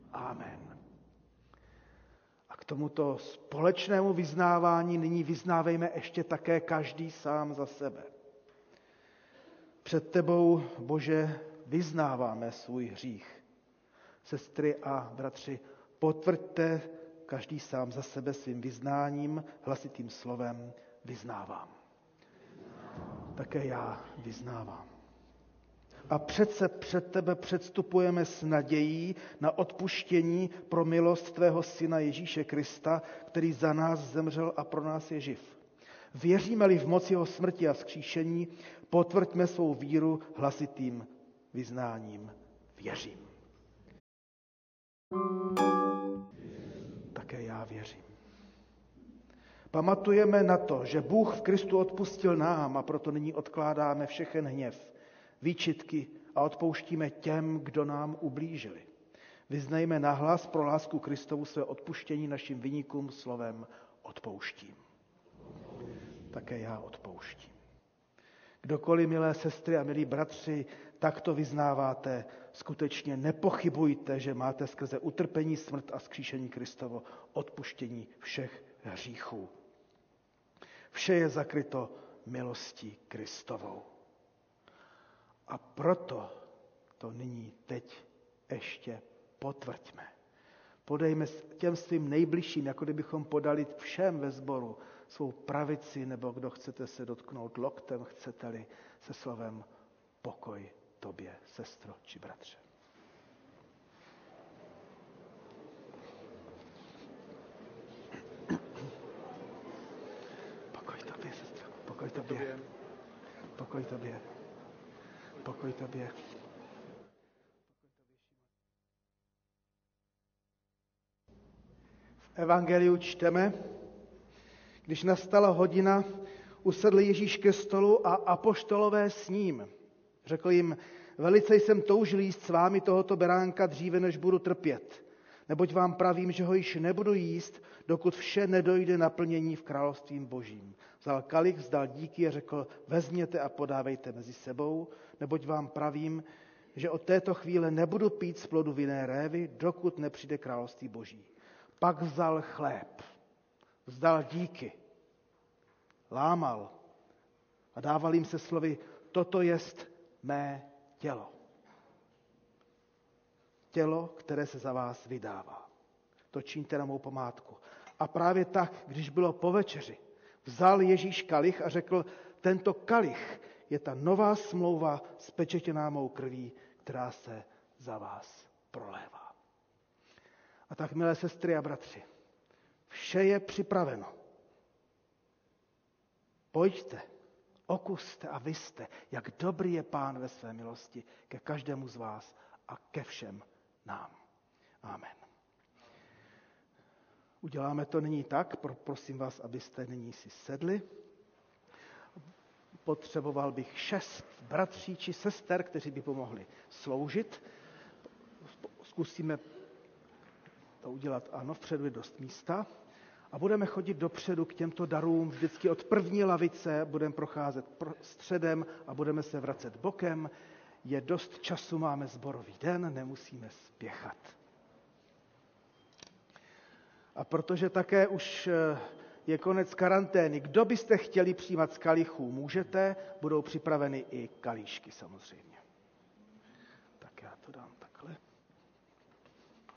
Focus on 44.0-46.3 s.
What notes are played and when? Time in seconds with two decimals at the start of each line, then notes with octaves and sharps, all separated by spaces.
45.11 F#3 G3 C6 D6
45.57 G3 D4 B4 G#5 D6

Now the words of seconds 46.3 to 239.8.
Také já věřím. Pamatujeme na to, že Bůh v Kristu odpustil nám a proto nyní odkládáme všechen hněv, výčitky a odpouštíme těm, kdo nám ublížili. Vyznejme nahlas pro lásku Kristovu své odpuštění našim vynikům slovem odpouštím. Také já odpouštím. Kdokoliv, milé sestry a milí bratři, takto vyznáváte, skutečně nepochybujte, že máte skrze utrpení, smrt a skříšení Kristovo odpuštění všech hříchů. Vše je zakryto milostí Kristovou. A proto to nyní teď ještě potvrďme. Podejme těm svým nejbližším, jako kdybychom podali všem ve sboru svou pravici, nebo kdo chcete se dotknout loktem, chcete-li se slovem pokoj tobě, sestro či bratře. Pokoj tobě, sestro, pokoj tobě. Pokoj tobě. Pokoj tobě. V Evangeliu čteme, když nastala hodina, usedl Ježíš ke stolu a apoštolové s ním. Řekl jim, velice jsem toužil jíst s vámi tohoto beránka dříve, než budu trpět. Neboť vám pravím, že ho již nebudu jíst, dokud vše nedojde naplnění v královstvím božím. Vzal kalich, vzdal díky a řekl, vezměte a podávejte mezi sebou, neboť vám pravím, že od této chvíle nebudu pít z plodu vinné révy, dokud nepřijde království boží. Pak vzal chléb, vzdal díky, lámal a dával jim se slovy, toto jest mé tělo. Tělo, které se za vás vydává. To čiňte na mou památku. A právě tak, když bylo po večeři, vzal Ježíš kalich a řekl, tento kalich je ta nová smlouva spečetěná mou krví, která se za vás prolévá. A tak, milé sestry a bratři, vše je připraveno. Pojďte, okuste a vyste, jak dobrý je Pán ve své milosti ke každému z vás a ke všem nám. Amen. Uděláme to nyní tak, prosím vás, abyste nyní si sedli. Potřeboval bych šest bratří či sester, kteří by pomohli sloužit. Zkusíme to udělat, ano, vpředu je dost místa. A budeme chodit dopředu k těmto darům vždycky od první lavice, budeme procházet středem a budeme se vracet bokem. Je dost času, máme zborový den, nemusíme spěchat. A protože také už eh, je konec karantény. Kdo byste chtěli přijímat z kalichů, můžete, budou připraveny i kalíšky samozřejmě. Tak já to dám takhle.